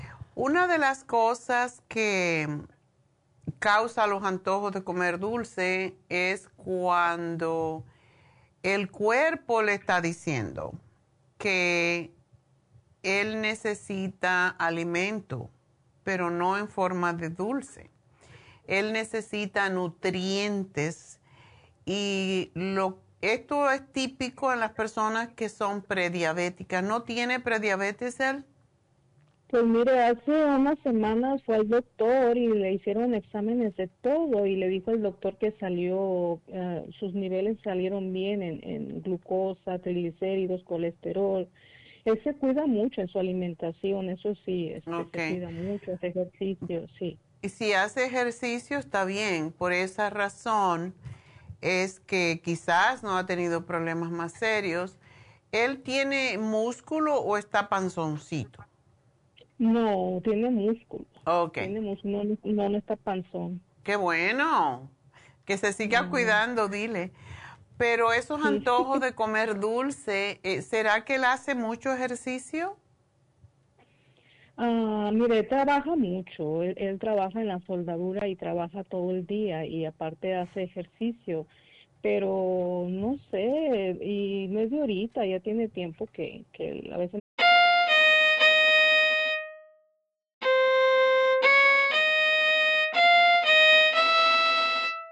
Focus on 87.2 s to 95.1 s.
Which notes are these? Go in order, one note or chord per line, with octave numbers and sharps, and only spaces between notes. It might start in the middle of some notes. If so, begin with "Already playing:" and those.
F5
D#5
D#5
C5
C#5
D#5
F5
D#5
E5